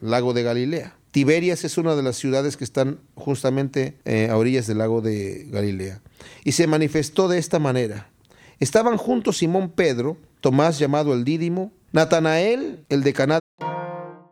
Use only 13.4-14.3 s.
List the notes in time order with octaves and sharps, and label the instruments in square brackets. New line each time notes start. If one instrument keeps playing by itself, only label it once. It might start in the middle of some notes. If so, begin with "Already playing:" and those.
[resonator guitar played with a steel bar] D#3 A#4 [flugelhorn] F3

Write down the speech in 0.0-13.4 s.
lago de Galilea. Tiberias es una de las ciudades que están justamente eh, a orillas del lago de Galilea. Y se manifestó de esta manera. Estaban juntos Simón Pedro, Tomás llamado el Dídimo, Natanael, el de Caná